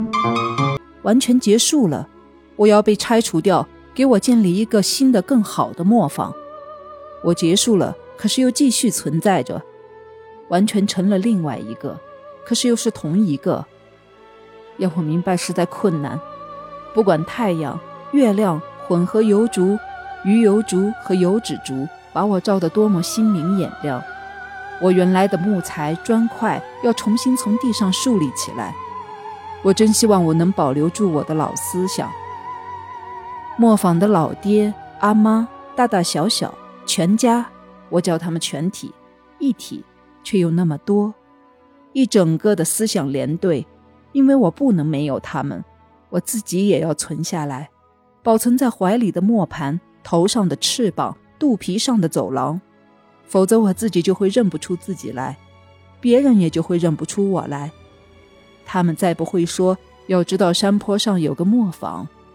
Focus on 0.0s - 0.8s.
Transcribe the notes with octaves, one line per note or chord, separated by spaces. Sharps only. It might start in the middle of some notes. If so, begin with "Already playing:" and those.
Already playing: A3
C6 D6
A#2
C#6 D#6
C#3 C6 D6